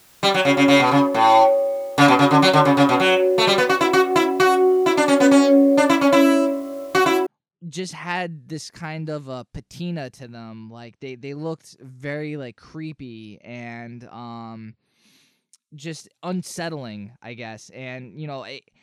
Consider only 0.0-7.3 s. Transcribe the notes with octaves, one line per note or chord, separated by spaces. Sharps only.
G3
F#3
C#3
C#3
C#3
B2
C#3
A2
C#3
B2
C#3
D3
F#3
D3
C#3
C#3
B2
F#3
A3
G3
B3
F#4
E4
F#4
E4
F#4
E4
D4
C#4
B3
C#4
D4
E4
C#4
E4
F#4
E4